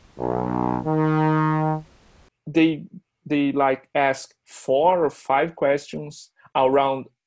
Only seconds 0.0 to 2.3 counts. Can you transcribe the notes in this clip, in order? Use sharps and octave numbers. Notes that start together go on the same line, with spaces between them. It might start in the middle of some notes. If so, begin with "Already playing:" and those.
B1
D#3